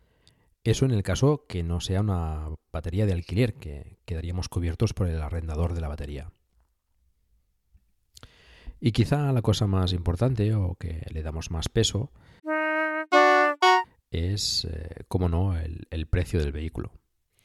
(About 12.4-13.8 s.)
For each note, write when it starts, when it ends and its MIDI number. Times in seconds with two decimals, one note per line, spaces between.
12.45 13.01 63
13.13 13.51 62
13.13 13.44 66
13.63 13.76 66
13.63 13.79 82